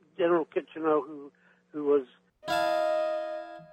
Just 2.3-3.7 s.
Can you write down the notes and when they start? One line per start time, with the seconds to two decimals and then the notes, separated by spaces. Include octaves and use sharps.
2.48 E4 D#5 F5 A5